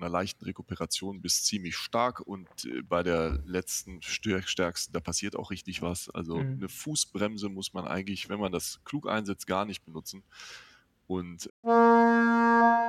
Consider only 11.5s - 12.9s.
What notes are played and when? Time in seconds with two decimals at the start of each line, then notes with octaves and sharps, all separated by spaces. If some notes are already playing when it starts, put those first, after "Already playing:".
11.66 A#3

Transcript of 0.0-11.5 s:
einer leichten Rekuperation bis ziemlich stark und äh, bei der letzten stärksten, da passiert auch richtig was. Also mhm. eine Fußbremse muss man eigentlich, wenn man das klug einsetzt, gar nicht benutzen. Und